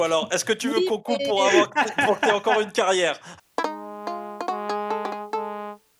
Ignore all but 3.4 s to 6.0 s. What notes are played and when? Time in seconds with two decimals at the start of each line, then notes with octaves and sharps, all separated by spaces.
3.58 E4
3.64 G#3 D#4
4.07 F4
4.41 F4
4.48 G#3 F#4
4.69 G#4
4.90 A4
5.05 G4
5.12 G#4
5.33 G#3 A4